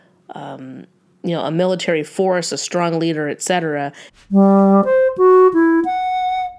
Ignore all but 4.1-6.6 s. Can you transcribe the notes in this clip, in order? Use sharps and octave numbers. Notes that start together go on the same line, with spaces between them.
G3
C5
F#4
E4
F#5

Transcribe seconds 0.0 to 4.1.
um, you know, a military force, a strong leader, etc.